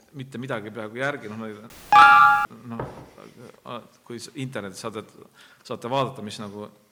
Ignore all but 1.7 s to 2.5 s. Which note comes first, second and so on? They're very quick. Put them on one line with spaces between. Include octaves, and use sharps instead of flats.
G#5 D6 E6 F6